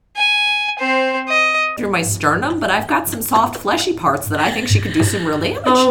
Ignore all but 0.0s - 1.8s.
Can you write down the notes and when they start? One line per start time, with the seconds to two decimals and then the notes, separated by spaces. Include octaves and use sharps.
0.17 G#5
0.79 C4 C5
1.29 D#5